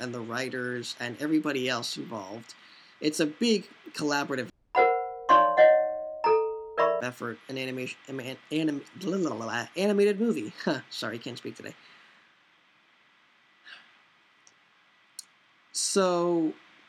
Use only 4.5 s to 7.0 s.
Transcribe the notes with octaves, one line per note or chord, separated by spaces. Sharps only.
A#4 C5 F#5 B5
D#4 C#5 D5 F5 C6 C#6
C#5 D#5 F#5
A4 A#5
A#4 D5 E5 B5 C#6